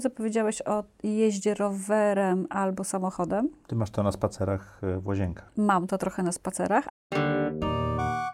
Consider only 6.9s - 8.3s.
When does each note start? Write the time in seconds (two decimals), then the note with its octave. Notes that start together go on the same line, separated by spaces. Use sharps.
7.12 D#2 D3 G3
7.62 E2 A#2 D#4 D5
7.98 F#5 C#6 D6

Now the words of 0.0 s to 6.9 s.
co powiedziałeś o jeździe rowerem albo samochodem. Ty masz to na spacerach e, w łazienkach. Mam to trochę na spacerach,